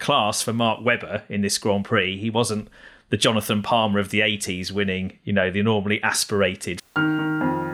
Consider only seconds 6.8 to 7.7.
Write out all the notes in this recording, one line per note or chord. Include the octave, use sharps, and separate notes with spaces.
D#3 F6
D#3
F2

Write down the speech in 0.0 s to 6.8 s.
class for Mark Webber in this Grand Prix. He wasn't the Jonathan Palmer of the '80s winning, you know, the normally aspirated